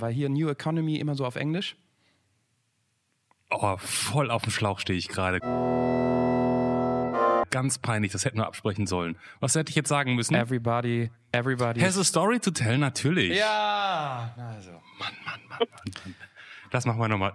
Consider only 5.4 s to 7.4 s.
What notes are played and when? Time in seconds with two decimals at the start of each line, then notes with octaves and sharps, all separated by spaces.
5.41 E2 B2 E5
7.13 A#3 C4 F4 D5 D#5 F5